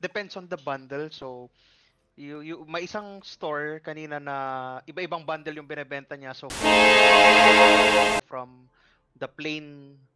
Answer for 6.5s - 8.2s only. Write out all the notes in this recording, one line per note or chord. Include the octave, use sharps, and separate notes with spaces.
A3 D#4 G#4 C5 F5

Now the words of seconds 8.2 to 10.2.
from the plain